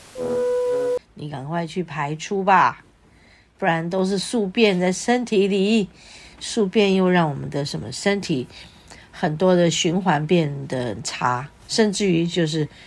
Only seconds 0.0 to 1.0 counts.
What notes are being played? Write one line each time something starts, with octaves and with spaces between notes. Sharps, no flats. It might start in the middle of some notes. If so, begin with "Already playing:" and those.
E2 B2 A#3 B4
C#3